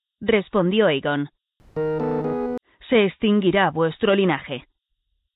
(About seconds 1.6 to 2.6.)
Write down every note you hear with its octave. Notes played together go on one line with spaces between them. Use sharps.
D#3 A#4
B3 A4
B3 G#4